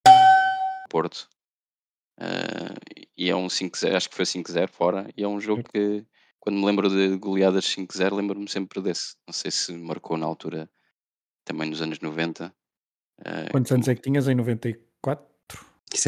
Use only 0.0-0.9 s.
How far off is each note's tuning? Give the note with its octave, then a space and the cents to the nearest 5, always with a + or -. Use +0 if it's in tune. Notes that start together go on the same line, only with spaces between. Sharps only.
G5 -45